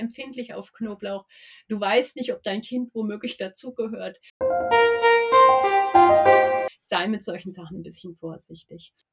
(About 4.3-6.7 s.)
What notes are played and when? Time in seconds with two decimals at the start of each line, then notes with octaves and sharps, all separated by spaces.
4.41 C5
4.50 F5
4.60 F5
4.71 A#4 A#5
5.02 A#4
5.32 C5 C6
5.49 G5
5.64 G4
5.94 F4 G5
6.09 D#5
6.25 G4 C5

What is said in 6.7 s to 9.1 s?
Sei mit solchen Sachen ein bisschen vorsichtig.